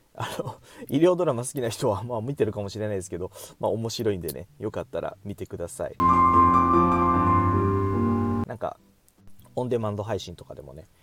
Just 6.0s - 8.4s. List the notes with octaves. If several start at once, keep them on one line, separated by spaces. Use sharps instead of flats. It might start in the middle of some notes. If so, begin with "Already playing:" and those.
Already playing: F2 C6
D6
C6
F2 C6
D6
F3 D6
D6
C6
G2
C6
G3
A#2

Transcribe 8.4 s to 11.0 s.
なんかオンデマンド配信とかでもね